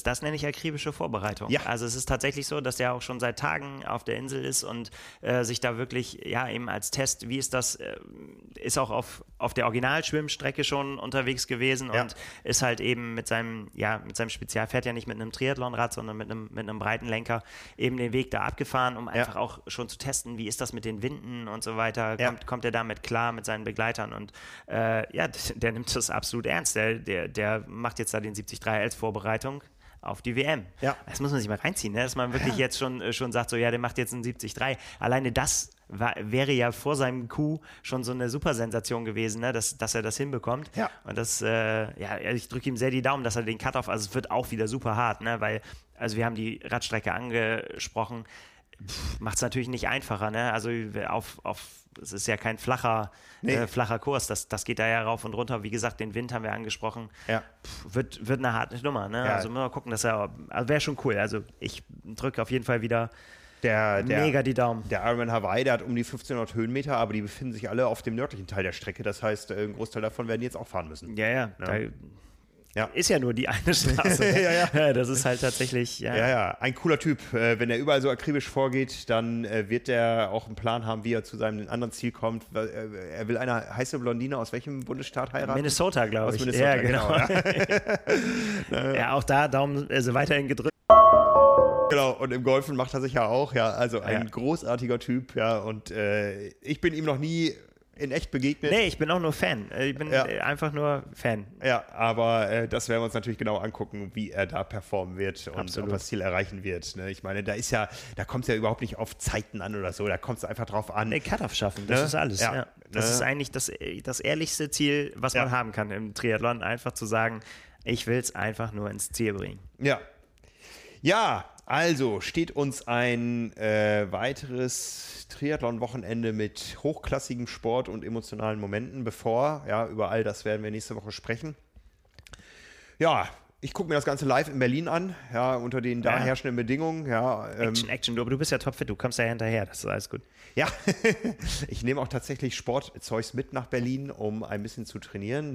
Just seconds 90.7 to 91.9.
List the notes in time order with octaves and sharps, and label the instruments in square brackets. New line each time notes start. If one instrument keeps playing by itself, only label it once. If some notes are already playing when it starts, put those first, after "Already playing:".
[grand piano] E5 [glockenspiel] C#6
[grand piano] D#5 [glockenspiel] C#6
[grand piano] C#5 [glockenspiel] A5
[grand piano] C5 [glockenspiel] C#6